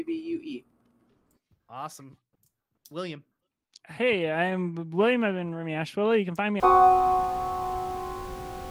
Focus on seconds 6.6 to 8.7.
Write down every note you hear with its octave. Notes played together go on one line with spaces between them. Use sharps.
C4 F#4 A5 D#6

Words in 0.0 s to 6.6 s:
V U E. Awesome, William. Hey, I'm William. I've been Remy Ashwillow. You can find me